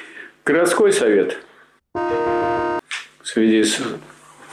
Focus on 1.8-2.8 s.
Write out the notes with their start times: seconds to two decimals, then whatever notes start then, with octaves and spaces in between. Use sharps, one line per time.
1.95 D#4 F4
2.10 A#4
2.26 F4
2.42 F4
2.57 F4